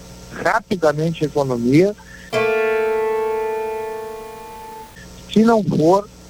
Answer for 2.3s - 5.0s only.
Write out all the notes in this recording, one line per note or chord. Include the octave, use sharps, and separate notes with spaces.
A3 A#3